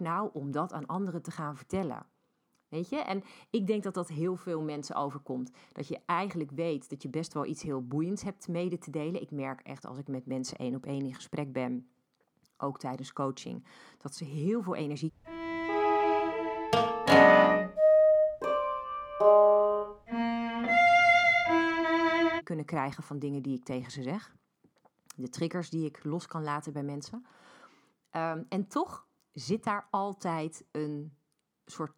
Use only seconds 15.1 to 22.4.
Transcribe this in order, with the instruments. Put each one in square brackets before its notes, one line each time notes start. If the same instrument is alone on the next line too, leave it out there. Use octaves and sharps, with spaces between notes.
[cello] E4
[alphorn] G#4
A4
[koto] A#3
[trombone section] C#2 B3 D4 [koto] F#3 G#3 C#4 [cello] D#5
[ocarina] D#5
[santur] C5 D5
G#3
[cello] A#3
F5
E4
E4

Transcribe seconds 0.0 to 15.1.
nou om dat aan anderen te gaan vertellen? Weet je? En ik denk dat dat heel veel mensen overkomt. Dat je eigenlijk weet dat je best wel iets heel boeiends hebt mede te delen. Ik merk echt als ik met mensen één op één in gesprek ben, ook tijdens coaching, dat ze heel veel energie